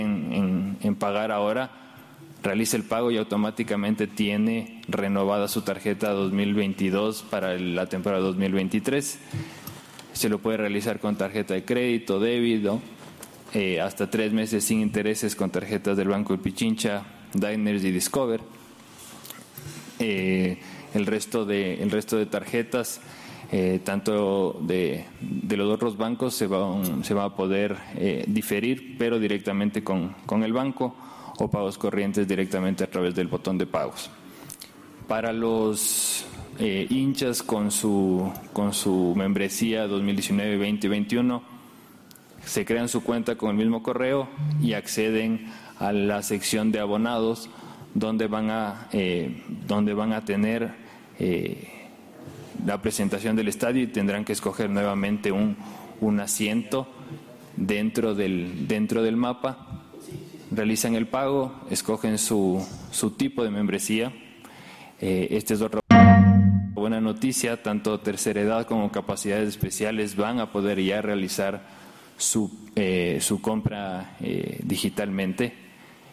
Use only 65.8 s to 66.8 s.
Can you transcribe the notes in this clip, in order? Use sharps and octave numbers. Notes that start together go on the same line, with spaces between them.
G2 F#3 G3 A#3 A#6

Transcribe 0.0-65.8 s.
en, en, pagar ahora, realiza el pago y automáticamente tiene renovada su tarjeta 2022 para la temporada 2023. Se lo puede realizar con tarjeta de crédito, débito, eh, hasta tres meses sin intereses con tarjetas del Banco de Pichincha, Diners y Discover. Eh, el, resto de, el resto de tarjetas, eh, tanto de, los otros bancos, se va, se va a poder eh, diferir, pero directamente con, con el banco o pagos corrientes directamente a través del botón de pagos. Para los hinchas con su, con su membresía 2019, 20 y 21, se crean su cuenta con el mismo correo y acceden a la sección de abonados donde van a, eh, van a tener eh, la presentación del estadio y tendrán que escoger nuevamente un, un asiento dentro del, dentro del mapa realizan el pago, escogen su, su tipo de membresía. Eh, esta es otra